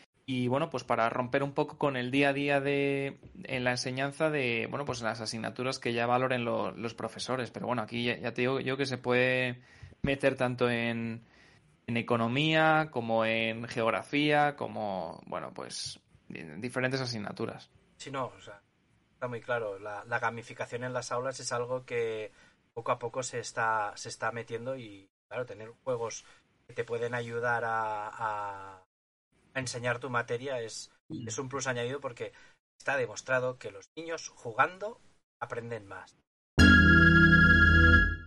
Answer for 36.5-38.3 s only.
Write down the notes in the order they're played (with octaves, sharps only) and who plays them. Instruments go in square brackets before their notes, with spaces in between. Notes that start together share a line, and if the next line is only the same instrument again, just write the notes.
[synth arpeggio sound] G1 E2 F6 G#6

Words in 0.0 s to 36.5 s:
y bueno, pues para romper un poco con el día a día de en la enseñanza de, bueno, pues las asignaturas que ya valoren lo- los profesores. Pero bueno, aquí ya, ya te digo yo que se puede meter tanto en, en economía como en geografía, como, bueno, pues en diferentes asignaturas. Sí, no, o sea, está muy claro. La, gamificación en las aulas es algo que poco a poco se está, se está metiendo y, claro, tener juegos que te pueden ayudar a- a enseñar tu materia es, es un plus añadido porque está demostrado que los niños jugando aprenden más,